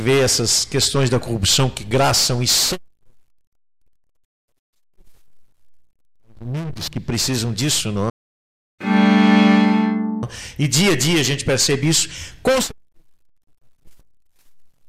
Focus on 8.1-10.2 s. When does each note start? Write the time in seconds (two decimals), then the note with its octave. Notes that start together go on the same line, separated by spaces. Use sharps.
8.83 G3 A3 D4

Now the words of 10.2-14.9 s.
É? E dia a dia a gente percebe isso. Com a